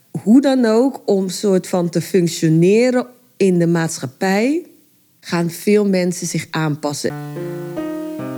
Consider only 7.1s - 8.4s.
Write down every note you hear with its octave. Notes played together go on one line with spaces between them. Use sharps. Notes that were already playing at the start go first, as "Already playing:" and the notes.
Already playing: D3
F3
D#4
C3